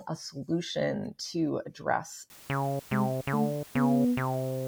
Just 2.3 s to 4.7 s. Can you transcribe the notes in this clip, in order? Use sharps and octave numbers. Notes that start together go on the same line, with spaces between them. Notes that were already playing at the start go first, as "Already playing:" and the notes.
C#3
C3 G#3
C#3
D3 A3
C#3 B3
C3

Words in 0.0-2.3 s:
a solution to address